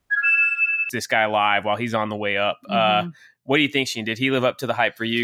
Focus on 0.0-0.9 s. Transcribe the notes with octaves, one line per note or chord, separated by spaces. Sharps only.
G#6
F6
E7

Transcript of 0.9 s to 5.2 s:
this guy live while he's on the way up. Uh, mm-hmm. Uh, what do you think, Sheen? Did he live up to the hype for you?